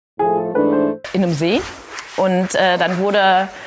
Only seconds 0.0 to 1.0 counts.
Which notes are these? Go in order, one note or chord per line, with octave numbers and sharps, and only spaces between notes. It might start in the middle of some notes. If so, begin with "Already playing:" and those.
A2 F3 A3 G#4
A4
G#2 E3 A3 D4 B4
C5